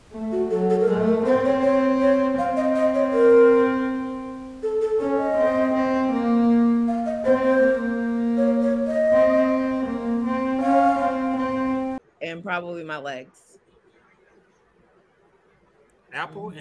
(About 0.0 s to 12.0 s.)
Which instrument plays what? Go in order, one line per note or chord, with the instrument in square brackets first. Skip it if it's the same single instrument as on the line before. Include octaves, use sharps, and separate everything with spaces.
[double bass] A3
[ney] F#4
[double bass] F#3 [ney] A4
[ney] A4
A#4
[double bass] A3 [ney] A4
[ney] A#4
[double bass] C4 [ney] C5
[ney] C#5
C#5
C#5
[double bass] C4 [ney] F5
[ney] D#5
D#5
C#5
A#4
A4
A4
[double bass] C#4 [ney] A4
[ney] D#5
[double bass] C4
C4
A#3
[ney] F5
D#5
[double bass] C4 [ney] C5
[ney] C5
[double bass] A#3
[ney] C#5
C#5
D#5
[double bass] C4
A#3
C4
[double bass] C#4 [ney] F5
[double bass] C4
C4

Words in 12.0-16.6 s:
And probably my legs. Apple Mhm.